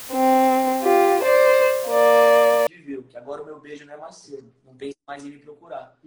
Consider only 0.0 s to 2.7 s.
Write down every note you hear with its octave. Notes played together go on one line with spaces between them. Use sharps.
C4
F4 G4
C5 D5
A#3 D5